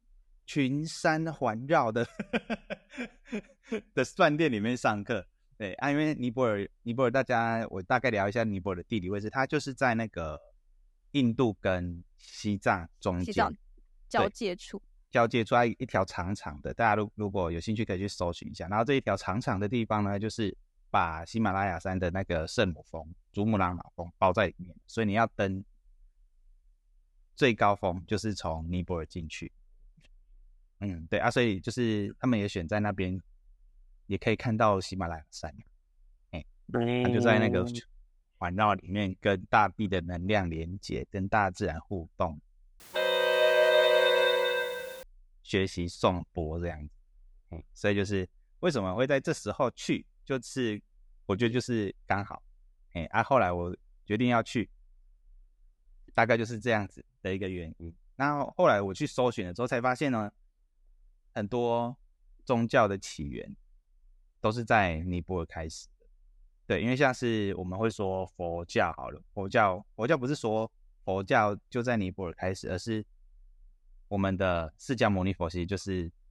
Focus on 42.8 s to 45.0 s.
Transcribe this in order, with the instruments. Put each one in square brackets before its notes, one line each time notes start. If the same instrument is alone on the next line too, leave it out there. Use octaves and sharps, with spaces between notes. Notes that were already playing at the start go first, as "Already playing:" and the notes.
[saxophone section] F#3 B4 C5 [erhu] D#5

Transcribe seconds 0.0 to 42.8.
群山环绕的的饭店里面上课。对啊，因为尼泊尔，尼泊尔大家我大概聊一下尼泊尔的地理位置，它就是在那个印度跟西藏中间交界处，交界处一条长长的，大家如如果有兴趣可以去搜寻一下。然后这一条长长的地方呢，就是。把喜马拉雅山的那个圣母峰、珠穆朗玛峰包在里面，所以你要登最高峰，就是从尼泊尔进去。嗯，对啊，所以就是他们也选在那边，也可以看到喜马拉雅山。哎，他就在那个环绕里面，跟大地的能量连接，跟大自然互动，